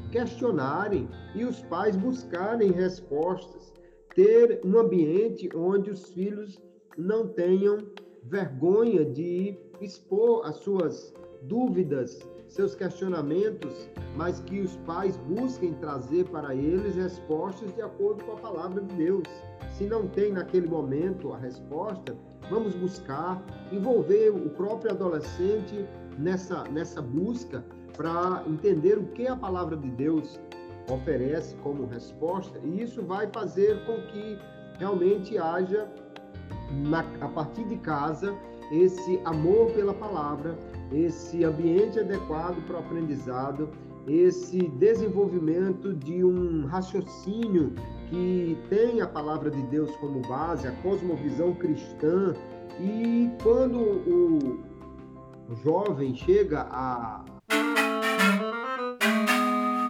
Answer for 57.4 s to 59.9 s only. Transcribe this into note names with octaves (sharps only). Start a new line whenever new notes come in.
A3 D4
A#3
A3 C#4
C4
G3
G#3
A3
A#3
C4
B3
G#3 A3
B3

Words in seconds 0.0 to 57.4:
questionarem e os pais buscarem respostas. Ter um ambiente onde os filhos não tenham vergonha de expor as suas dúvidas, seus questionamentos, mas que os pais busquem trazer para eles respostas de acordo com a palavra de Deus. Se não tem naquele momento a resposta, vamos buscar, envolver o próprio adolescente nessa, nessa busca para entender o que a palavra de Deus oferece como resposta, e isso vai fazer com que realmente haja, na, a partir de casa, esse amor pela palavra, esse ambiente adequado para o aprendizado, esse desenvolvimento de um raciocínio que tem a palavra de Deus como base, a cosmovisão cristã, e quando o jovem chega à